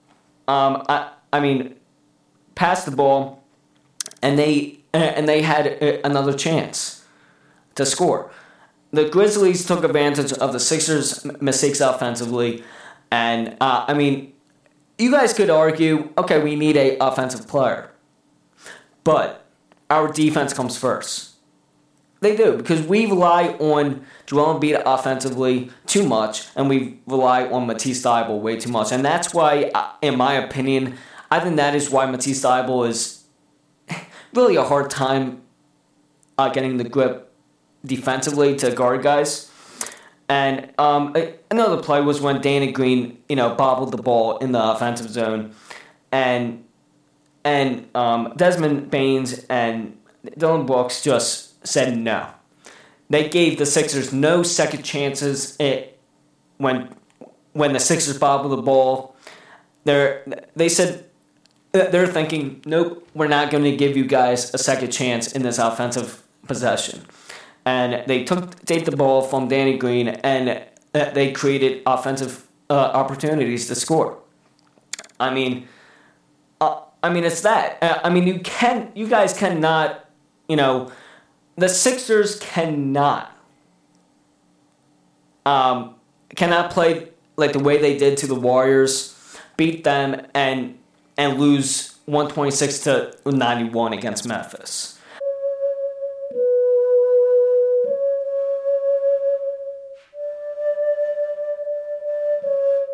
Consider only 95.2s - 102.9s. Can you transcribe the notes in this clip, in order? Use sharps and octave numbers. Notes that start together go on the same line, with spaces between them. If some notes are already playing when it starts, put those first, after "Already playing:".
Already playing: C#5
B4
C#5
C#5
D5
D5
D5
C#5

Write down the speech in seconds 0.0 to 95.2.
um, I, I mean, passed the ball, and they and they had another chance to score. The Grizzlies took advantage of the Sixers' mistakes offensively, and uh, I mean, you guys could argue, okay, we need a offensive player, but our defense comes first. They do because we rely on Joel Embiid offensively too much, and we rely on Matisse Thybulle way too much, and that's why, uh, in my opinion, I think that is why Matisse Thybulle is really a hard time uh, getting the grip defensively to guard guys. And um, another play was when Danny Green, you know, bobbled the ball in the offensive zone, and and um, Desmond Baines and Dillon Brooks just said no. They gave the Sixers no second chances. It, when when the Sixers bobbled the ball, they they said they're thinking, nope, we're not going to give you guys a second chance in this offensive possession and they took take the ball from Danny Green and uh, they created offensive uh, opportunities to score. I mean, uh, I mean it's that. Uh, I mean you can you guys cannot, you know, the Sixers cannot um, cannot play like the way they did to the Warriors, beat them and and lose 126 to 91 against Memphis